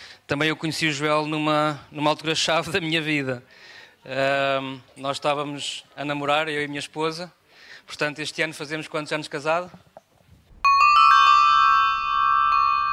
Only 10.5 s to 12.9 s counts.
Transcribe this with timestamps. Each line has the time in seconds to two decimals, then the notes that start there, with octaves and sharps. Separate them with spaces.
10.65 C#6
10.81 D6
10.96 E6
11.11 G6
11.27 D6
12.52 C#6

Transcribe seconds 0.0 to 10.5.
também eu conheci o Joel numa, numa altura-chave da minha vida. Nós estávamos a namorar, eu e minha esposa. Portanto, este ano fazemos quantos anos casado?